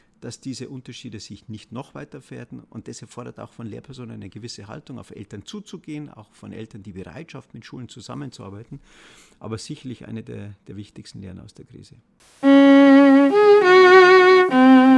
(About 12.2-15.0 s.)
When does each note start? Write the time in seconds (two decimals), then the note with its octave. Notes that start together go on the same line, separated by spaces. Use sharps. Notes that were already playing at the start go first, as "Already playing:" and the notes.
12.44 C#4
13.33 G#4
13.65 F#4
14.52 C4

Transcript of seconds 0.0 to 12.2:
dass diese Unterschiede sich nicht noch weiter werden. Und das erfordert auch von Lehrpersonen eine gewisse Haltung, auf Eltern zuzugehen, auch von Eltern die Bereitschaft, mit Schulen zusammenzuarbeiten. Aber sicherlich eine der, der wichtigsten Lehren aus der Krise.